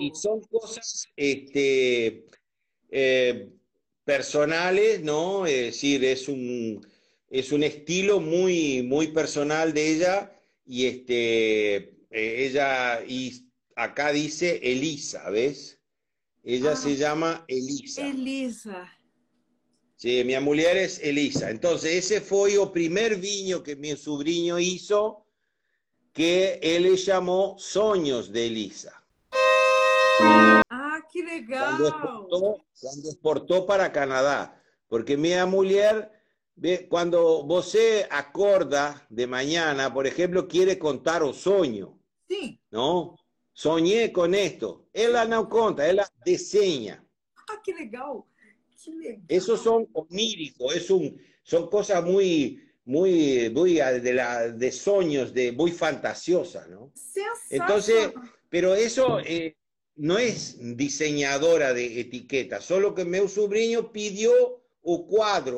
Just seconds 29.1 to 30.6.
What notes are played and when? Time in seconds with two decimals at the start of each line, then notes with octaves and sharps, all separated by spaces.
29.34 C5 D#5
30.19 A2 C4 D#4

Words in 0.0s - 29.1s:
Y son cosas este, eh, personales, ¿no? Es decir, es un, es un estilo muy, muy personal de ella y este, eh, ella, y acá dice Elisa, ¿ves? Ella Ah. se llama Elisa. Elisa. Sí, mi mulher es Elisa. Entonces, ese fue el primer viño que mi sobrinho hizo, que él llamó Sonhos de Elisa.